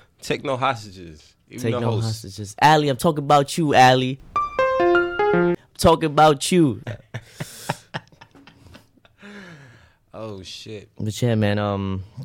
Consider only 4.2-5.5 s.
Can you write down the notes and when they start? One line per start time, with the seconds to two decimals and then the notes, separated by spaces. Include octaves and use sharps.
4.36 D6
4.59 C5
4.80 F4
4.95 F6
5.19 G#4
5.33 F3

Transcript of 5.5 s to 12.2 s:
I'm talking about you. Oh shit, But yeah, man. Um,